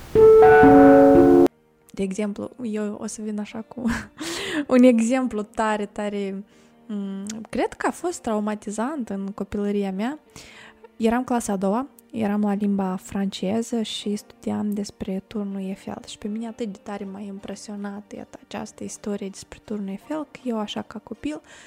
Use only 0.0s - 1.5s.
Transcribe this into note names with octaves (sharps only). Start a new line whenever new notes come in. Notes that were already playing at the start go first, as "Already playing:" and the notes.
A4
F#5
C#4
F4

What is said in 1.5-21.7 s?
de exemplu, eu o să vin așa cu un exemplu tare, tare Mm, cred că a fost traumatizant în copilăria mea. Eram clasa a doua, eram la limba franceză și studiam despre turnul Eiffel și pe mine atât de tare m-a impresionat iată, această istorie despre turnul Eiffel că eu așa ca copil